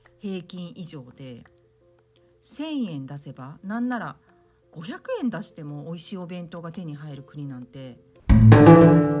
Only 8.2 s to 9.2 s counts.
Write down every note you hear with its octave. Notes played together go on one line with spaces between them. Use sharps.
A2
D3
E3
D3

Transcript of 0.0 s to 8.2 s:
平均以上で 1,000円出せばなんなら 500円出しても美味しいお弁当が手に入る国なんて